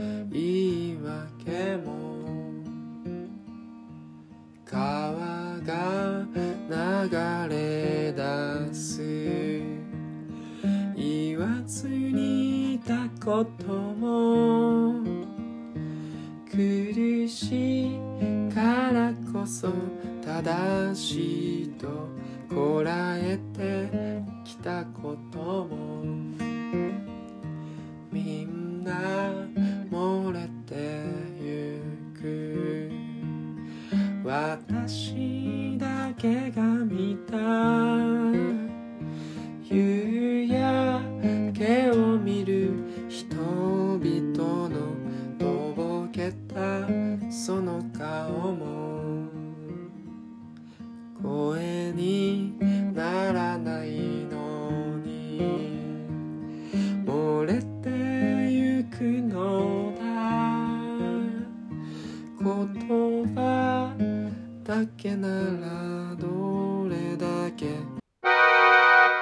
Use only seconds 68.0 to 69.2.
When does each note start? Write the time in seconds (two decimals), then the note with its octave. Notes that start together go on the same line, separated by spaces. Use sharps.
68.25 F#4 A#4 B4 D#5 F#5 G5